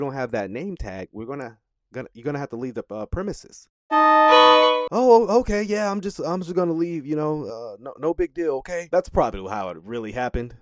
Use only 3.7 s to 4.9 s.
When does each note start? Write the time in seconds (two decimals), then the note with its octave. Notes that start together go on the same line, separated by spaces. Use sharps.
3.91 D#4 D#5 A5
4.29 B4 C#6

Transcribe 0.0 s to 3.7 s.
don't have that name tag. We're gonna gonna you're gonna have to leave the uh, premises.